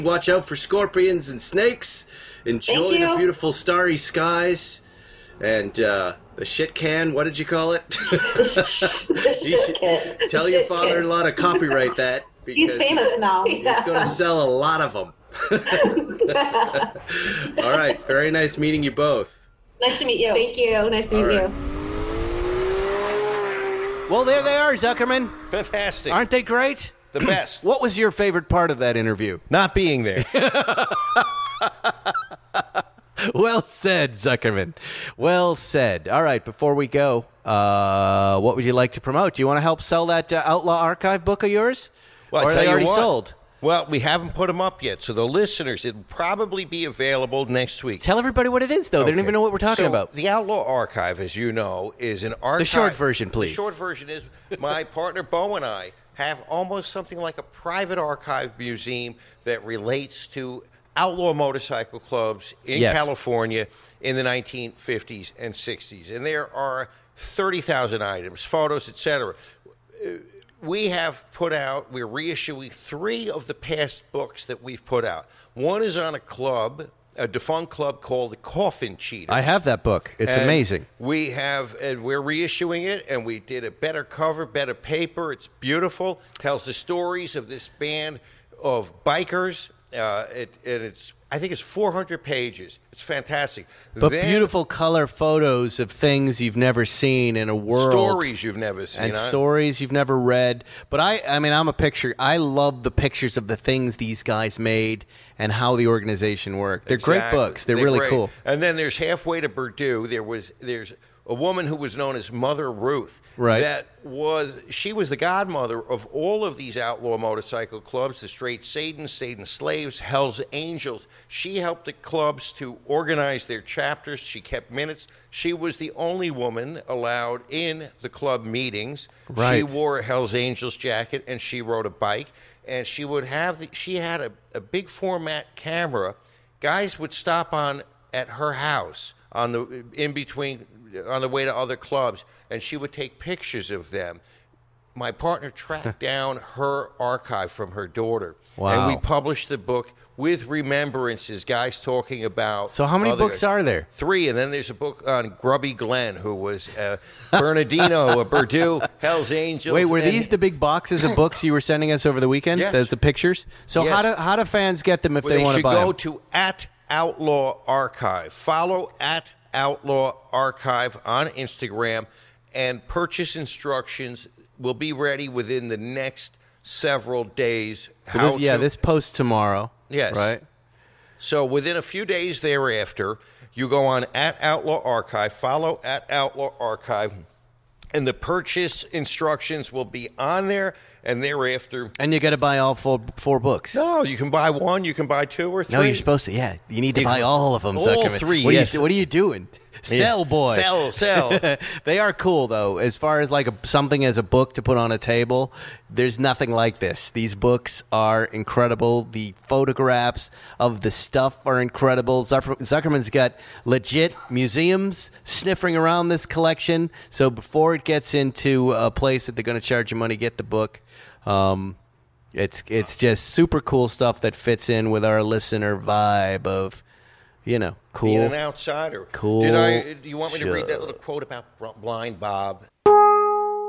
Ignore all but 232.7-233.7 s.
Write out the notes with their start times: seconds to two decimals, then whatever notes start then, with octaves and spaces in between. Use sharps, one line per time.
232.86 G#4